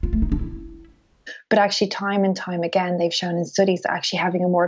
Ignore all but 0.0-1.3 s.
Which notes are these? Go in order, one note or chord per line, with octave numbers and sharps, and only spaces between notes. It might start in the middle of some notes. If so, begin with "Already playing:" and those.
F4
A3
D#4
D4
E4